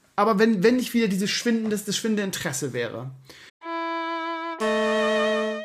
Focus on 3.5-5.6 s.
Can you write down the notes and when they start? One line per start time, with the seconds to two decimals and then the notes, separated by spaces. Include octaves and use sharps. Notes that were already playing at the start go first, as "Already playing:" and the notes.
3.65 E4
4.61 A3 D#5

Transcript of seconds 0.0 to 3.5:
aber wenn, wenn nicht wieder dieses schwindendes, das schwindende Interesse wäre.